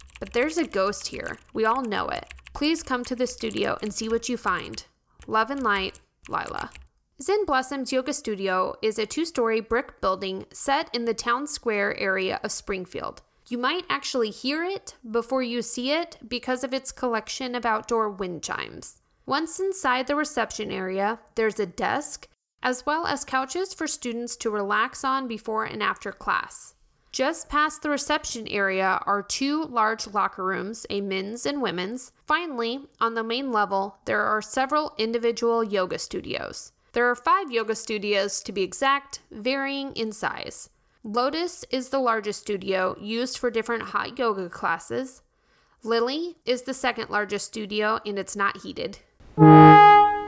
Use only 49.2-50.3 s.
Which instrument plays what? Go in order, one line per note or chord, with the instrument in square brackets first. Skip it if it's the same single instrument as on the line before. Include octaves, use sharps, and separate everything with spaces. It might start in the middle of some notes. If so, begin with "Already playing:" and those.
[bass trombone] D#3 [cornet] G#4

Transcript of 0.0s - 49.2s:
But there's a ghost here. We all know it. Please come to the studio and see what you find. Love and light, Lila. Zen Blossom's Yoga Studio is a two story brick building set in the town square area of Springfield. You might actually hear it before you see it because of its collection of outdoor wind chimes. Once inside the reception area, there's a desk, as well as couches for students to relax on before and after class. Just past the reception area are two large locker rooms, a men's and women's. Finally, on the main level, there are several individual yoga studios. There are five yoga studios to be exact, varying in size. Lotus is the largest studio used for different hot yoga classes. Lily is the second largest studio and it's not heated.